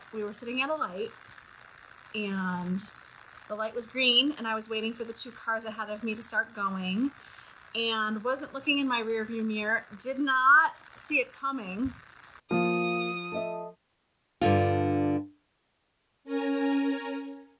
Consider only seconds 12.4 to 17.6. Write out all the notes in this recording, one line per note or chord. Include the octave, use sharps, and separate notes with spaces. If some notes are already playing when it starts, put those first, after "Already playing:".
F3 A#3 F4 D#6
A4 D#5 E5
G2 D3 F4
C#4 A#4 G#5 A#5